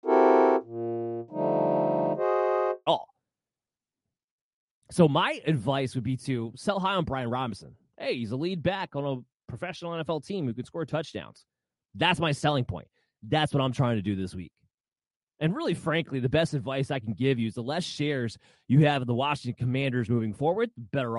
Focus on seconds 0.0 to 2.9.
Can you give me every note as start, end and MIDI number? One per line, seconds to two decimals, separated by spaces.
0.06 0.56 60
0.06 0.56 64
0.06 0.56 66
0.06 0.56 67
0.06 0.56 69
0.06 0.56 70
0.63 1.20 46
1.31 2.13 50
1.31 2.13 53
1.31 2.13 55
1.31 2.13 57
1.31 2.13 63
2.17 2.71 66
2.17 2.71 68
2.17 2.71 72
2.17 2.71 75